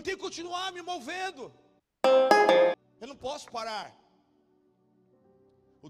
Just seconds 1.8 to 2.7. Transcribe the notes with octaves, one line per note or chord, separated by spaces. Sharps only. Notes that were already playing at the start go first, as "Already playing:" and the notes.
C4
G#4
F3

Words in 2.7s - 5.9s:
Eu não posso parar. O